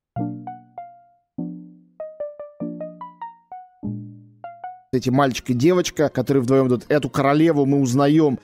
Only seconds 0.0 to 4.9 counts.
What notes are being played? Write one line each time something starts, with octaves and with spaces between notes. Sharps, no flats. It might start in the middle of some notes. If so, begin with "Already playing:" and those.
B2 F#3 A#3 D4 F5
F#5
F5
F3 B3 D4
D#5
D5
D5
F3 A#3 D4 D5
D#5
B5
A#5
F#5
A#2 G#3 D4
F5
F#5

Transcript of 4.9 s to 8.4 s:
эти мальчик и девочка, которые вдвоем идут. Эту королеву мы узнаем